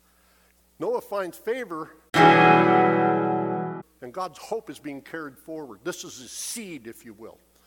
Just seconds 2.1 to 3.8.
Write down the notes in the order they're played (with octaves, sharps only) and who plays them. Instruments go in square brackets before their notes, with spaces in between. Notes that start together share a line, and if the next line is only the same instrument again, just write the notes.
[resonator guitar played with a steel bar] B2 E3 F#3 G3 G#4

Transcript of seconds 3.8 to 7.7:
and God's hope is being carried forward. This is a seed, if you will.